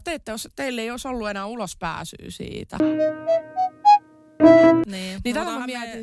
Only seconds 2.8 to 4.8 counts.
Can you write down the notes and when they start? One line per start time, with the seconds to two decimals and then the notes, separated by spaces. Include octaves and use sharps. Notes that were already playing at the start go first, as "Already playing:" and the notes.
Already playing: D#4
2.98 D#5
3.27 E5
3.57 F#5
3.85 G#5
4.40 D#4
4.43 E4 E5
4.63 E4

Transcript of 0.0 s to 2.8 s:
Te ette, teille ei olisi ollut enää ulospääsyä siitä.